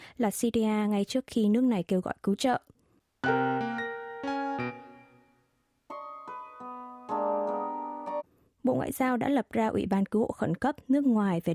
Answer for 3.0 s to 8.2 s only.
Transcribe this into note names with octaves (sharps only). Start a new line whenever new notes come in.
C3 A#4 G5 F#6
A#3
A#6
C#4 G#5
B2 D7
D#5 C6 C#6
B4
B3
G#3 A#3 D4 G4
B3 A#4
D5 A#5 C#6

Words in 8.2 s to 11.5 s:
Bộ Ngoại giao đã lập ra Ủy ban cứu hộ khẩn cấp nước ngoài về